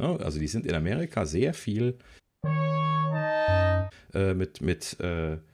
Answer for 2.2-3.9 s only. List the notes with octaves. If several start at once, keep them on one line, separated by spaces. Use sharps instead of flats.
D#3 C#5
D#4 D#5 A5
F#2